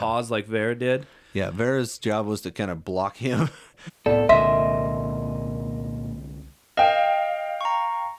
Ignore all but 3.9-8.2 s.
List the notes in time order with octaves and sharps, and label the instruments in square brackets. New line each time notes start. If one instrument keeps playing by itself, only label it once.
[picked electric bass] C2 A2 B3 [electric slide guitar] A4 [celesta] D5
[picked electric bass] C2 D3 G#3 [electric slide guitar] A#2 D#5 [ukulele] E5 [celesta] C6
[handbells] D#5 [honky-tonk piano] F5 G5
[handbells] A#5 C#6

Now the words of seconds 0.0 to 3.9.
pause like Vera did. Yeah, Vera's job was to kind of block him.